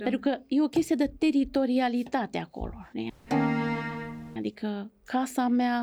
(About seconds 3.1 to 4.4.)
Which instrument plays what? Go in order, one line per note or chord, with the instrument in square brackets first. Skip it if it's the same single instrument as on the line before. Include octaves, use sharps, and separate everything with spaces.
[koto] D#3 [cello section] A#3 [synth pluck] B3 C#4 A5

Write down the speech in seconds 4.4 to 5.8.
Adică casa mea...